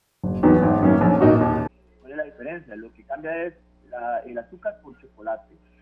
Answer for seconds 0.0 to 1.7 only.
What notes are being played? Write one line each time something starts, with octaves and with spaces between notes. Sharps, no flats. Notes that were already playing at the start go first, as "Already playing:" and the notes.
F#1
E2 D#3 F#3 B3
G#1
F#2 D#3 A#3 C#4
A#1
A#2 A#3 D#4 F#4
D#2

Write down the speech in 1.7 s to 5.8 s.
¿cuál es la diferencia? Lo que cambia es el azúcar por chocolate.